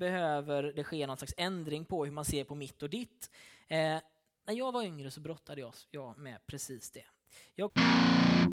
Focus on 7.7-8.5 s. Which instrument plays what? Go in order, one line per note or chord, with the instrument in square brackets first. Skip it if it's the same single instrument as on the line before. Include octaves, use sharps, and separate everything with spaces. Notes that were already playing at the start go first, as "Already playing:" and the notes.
[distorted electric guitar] F2 A#2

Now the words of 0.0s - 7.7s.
behöver det ske någon slags ändring på hur man ser på mitt och ditt. Eh, när jag var yngre så brottade jag med precis det. Jag